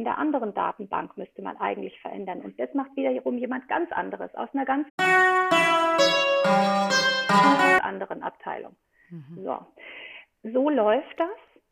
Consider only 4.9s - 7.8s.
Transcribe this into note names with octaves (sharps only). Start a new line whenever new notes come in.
F#4
E4
C#5
G3
C5
G3
C#4
F#4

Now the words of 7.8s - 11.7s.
anderen Abteilung. Mhm. So. so läuft das.